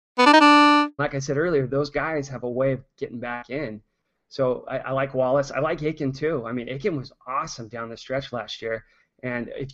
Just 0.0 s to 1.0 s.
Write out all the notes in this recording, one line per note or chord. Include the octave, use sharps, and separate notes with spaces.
B3
D4
D#4
D4